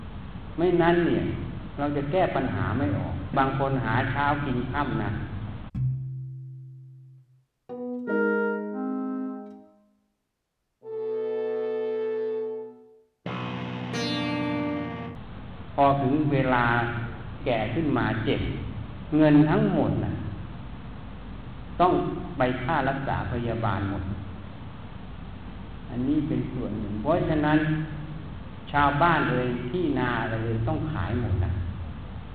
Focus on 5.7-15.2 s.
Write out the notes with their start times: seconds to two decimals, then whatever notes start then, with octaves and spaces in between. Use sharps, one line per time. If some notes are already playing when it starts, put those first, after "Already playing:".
5.75 C3 E4
7.69 B3
8.07 G#3 D#4 A#4
8.69 C4
10.84 B2 A4
13.26 B1 F2 B2
13.93 A#3 D4